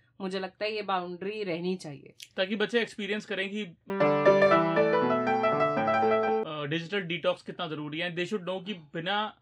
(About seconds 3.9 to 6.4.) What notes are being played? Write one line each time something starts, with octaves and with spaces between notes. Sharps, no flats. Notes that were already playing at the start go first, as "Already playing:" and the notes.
Already playing: G3
D3 D4
G3 D5
D5
E3 E5
A3 D5
B4
B2
E5
A3 G5
E5
D3
E5
A2 G5
E5
G5
A3
E5
A3 G5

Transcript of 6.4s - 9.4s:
डिजिटल डिटॉक्स कितना ज़रूरी है दे शुड नो कि बिना